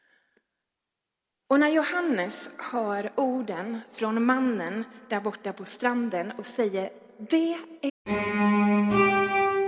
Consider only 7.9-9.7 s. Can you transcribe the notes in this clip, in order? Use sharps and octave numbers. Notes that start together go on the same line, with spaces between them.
G#3
G4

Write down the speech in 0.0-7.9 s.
Och när Johannes hör orden från mannen där borta på stranden och säger det är